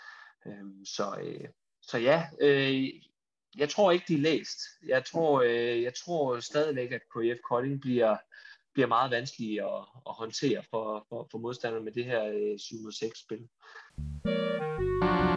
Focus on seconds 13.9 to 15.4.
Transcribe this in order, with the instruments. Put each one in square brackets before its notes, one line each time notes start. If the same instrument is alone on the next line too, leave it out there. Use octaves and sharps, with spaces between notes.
[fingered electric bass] D2
[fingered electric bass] F3 G#3 A#3 [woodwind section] A#4 C#5 D5
[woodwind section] D#3
[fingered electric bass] G1 [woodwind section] F#4
[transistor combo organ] F3 F#3 D4
[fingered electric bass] C2 F2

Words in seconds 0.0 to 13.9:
Øh, så, øh, så ja, øh, jeg tror ikke, de er læst. Jeg tror, øh, jeg tror stadigvæk, at KF Kolding bliver, bliver meget vanskelig at, at håndtere for, for, for modstanderne med det her øh, 7-6-spil